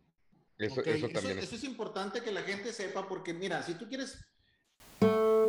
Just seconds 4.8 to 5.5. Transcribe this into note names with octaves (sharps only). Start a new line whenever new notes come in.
A3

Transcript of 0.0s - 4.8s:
Eso, eso también es... Eso es importante que la gente sepa, porque mira, si tú quieres,